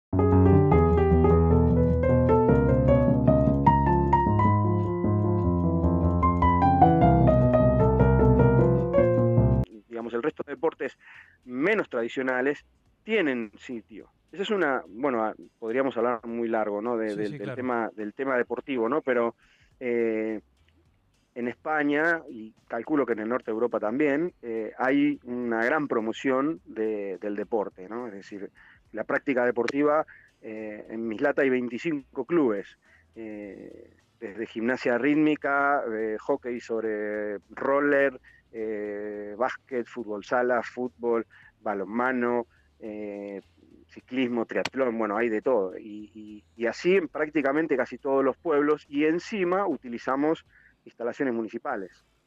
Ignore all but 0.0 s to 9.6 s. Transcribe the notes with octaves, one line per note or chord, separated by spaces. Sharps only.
F#2
G#4
F#2
G4
D3
E2 G#4
E2
G4
E2
G#4
E2
B2 A4
E2
B4
E2
C5
B2
B2 A4
C#2 A#4
B2 C5
B2 C#5
C#2
C#2 D#5
C#2
C#2 A#5
F3 A5
F3
A#5
G#2
B5
G#2
F3
F3
G#2
F3
F2
E3
F2
F2
F2 C6
F2 B5
C#3 G5
E3 F#5
C2 F5
B2
D#5
B2
D#5
C2
C2 A4
C2 A#4
B2 A4
C2 A#4
F3 B4
F3
C#5
A#2 C5
A#2
C2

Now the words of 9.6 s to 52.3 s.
digamos, el resto de deportes menos tradicionales, tienen sitio. Esa es una, bueno, ah, podríamos hablar muy largo, ¿no? De- Sí, del, sí, del tema, del tema deportivo, ¿no? Pero eh, en España, y calculo que en el norte de Europa también, eh, hay una gran promoción de- del deporte, ¿no? Es decir, la práctica deportiva, eh, en Mislata hay 25 clubes, eh, desde gimnasia rítmica, hockey sobre roller, básquet, fútbol sala, fútbol, balonmano, ciclismo, triatlón, bueno, hay de todo. Y, y- y así en prácticamente casi todos los pueblos y encima utilizamos instalaciones municipales.